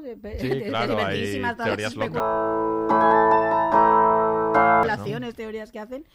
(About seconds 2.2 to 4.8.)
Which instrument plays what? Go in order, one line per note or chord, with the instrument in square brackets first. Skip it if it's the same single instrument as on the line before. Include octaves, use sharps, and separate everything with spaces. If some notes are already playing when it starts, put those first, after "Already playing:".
Already playing: [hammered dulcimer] A2 E3 A3 A#5
A2 E3 A3 B5
G#5
A5
A5
A#5
A2 E3 A3 A#5
A2 E3 A3 F5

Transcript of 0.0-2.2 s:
De, Sí, de- de claro, hay divertidísimas todas las teorías locas, ¿no?